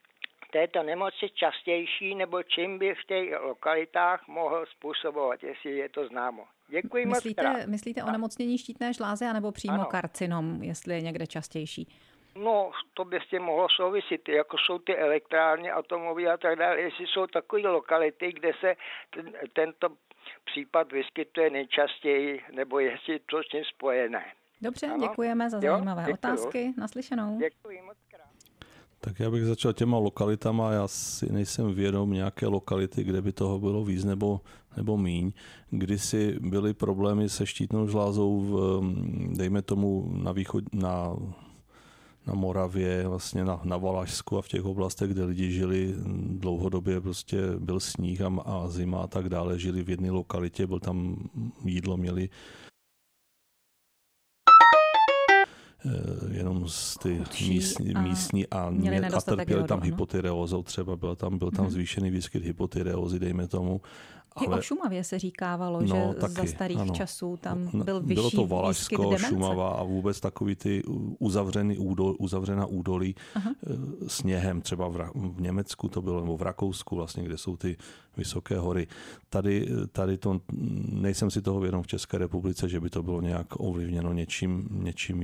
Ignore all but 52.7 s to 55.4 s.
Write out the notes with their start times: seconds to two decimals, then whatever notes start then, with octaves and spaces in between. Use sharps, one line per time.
54.47 E6
54.60 A#5
54.73 D#5
54.94 A5
55.08 C#5
55.28 G4